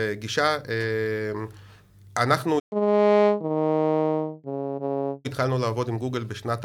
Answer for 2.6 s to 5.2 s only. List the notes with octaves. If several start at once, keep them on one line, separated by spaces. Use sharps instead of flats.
G#3
D#3
C#3
C#3